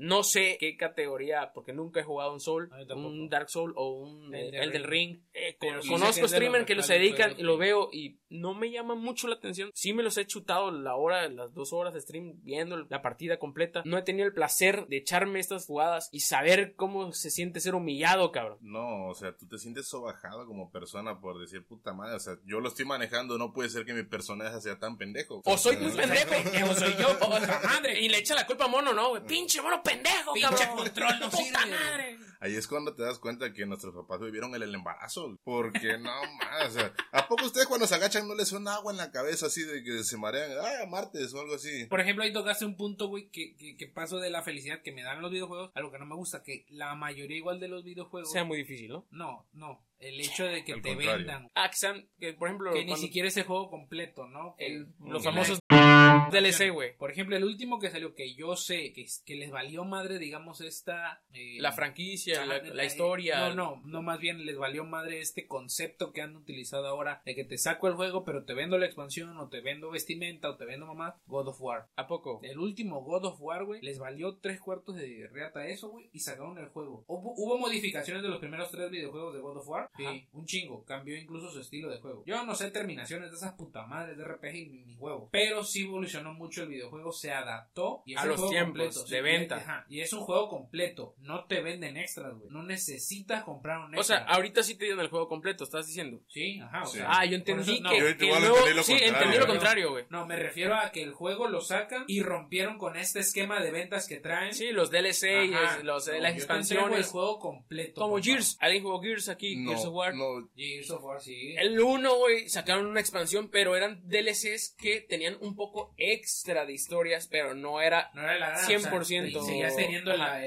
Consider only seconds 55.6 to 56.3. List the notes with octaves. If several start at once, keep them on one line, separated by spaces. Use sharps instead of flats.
D3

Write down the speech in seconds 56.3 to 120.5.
DLC, güey. Por ejemplo, el último que salió, que yo sé que, que les valió madre, digamos, esta... eh, la franquicia, la, eh, historia. No, no, no, más bien les valió madre este concepto que han utilizado ahora de que te saco el juego, pero te vendo la expansión, o te vendo vestimenta, o te vendo mamá. God of War. ¿A poco? El último God of War, güey, les valió tres cuartos de reata eso, güey, y sacaron el juego. Hubo, hubo modificaciones de los primeros tres videojuegos de God of War. Sí, un chingo chingo. Cambió incluso su estilo de juego. Yo no sé terminaciones de esas puta madres de RPG y ni, ni juego. Pero sí evolucionó mucho el videojuego, se adaptó y es A un los juego tiempos completo, de sí, venta. ajá, y es un juego completo. No te venden extras, güey. No necesitas comprar un O sea, extra. ahorita sí te dieron el juego completo, estás diciendo. Sí, ajá. O Sí. sea, Ah, yo entendí eso- no, que, Yo lo sí, entendí lo contrario, güey. No, me refiero a que el juego lo sacan y rompieron con este esquema de ventas que traen. Sí, los DLC y los, No, las expansiones. el juego completo. Como papá. Gears. ¿Alguien jugó Gears aquí? No, Gears of War. no, Gears of War, sí. El 1, güey, sacaron una expansión, pero eran DLCs que tenían un poco extra de historias, pero no era... No era la gran, 100%. O sea, seguías teniendo la- Ajá.